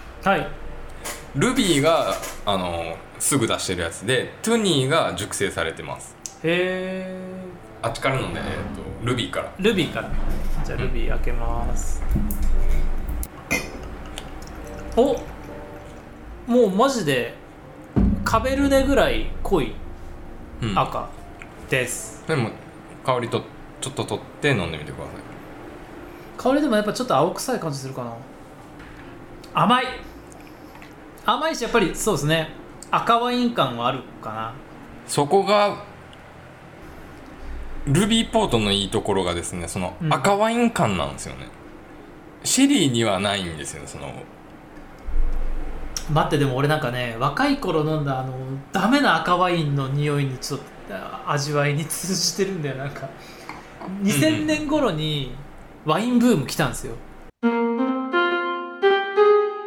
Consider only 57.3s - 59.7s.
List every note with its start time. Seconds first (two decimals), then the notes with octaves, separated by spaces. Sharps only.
57.43 A#3
57.78 C4
58.13 F4
58.83 G4
59.17 G#4